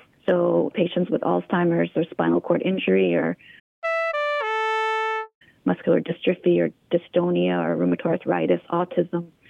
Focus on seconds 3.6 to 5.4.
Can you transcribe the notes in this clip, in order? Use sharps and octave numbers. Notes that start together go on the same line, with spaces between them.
E5
D5
A4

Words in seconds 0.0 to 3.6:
So patients with Alzheimer's or spinal cord injury or